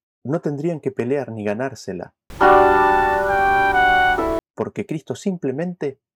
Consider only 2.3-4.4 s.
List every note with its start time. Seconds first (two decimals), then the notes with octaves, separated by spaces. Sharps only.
2.41 G3 D4 F#4 A5
3.29 G5
3.74 F#5
4.18 E4 A4 E5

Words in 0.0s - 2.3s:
no tendrían que pelear ni ganársela,